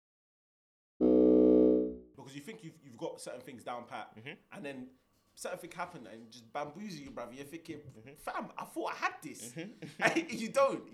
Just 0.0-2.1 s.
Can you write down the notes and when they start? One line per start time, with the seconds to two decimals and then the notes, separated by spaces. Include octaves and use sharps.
1.01 B1